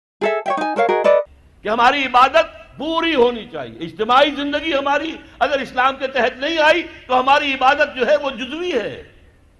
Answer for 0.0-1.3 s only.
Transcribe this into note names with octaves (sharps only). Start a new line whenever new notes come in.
G#4 A4 E5
C#5 E5 G5
D#4 G#5
A4 A#4 C#5 F5
F#4 G#4 A#4 D#5
A4 B4 D5 D#5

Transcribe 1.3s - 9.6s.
کہ ہماری عبادت پوری ہونی چاہیے۔ اجتماعی زندگی ہماری اگر اسلام کے تحت نہیں آئی تو ہماری عبادت جو ہے وہ جزوی ہے۔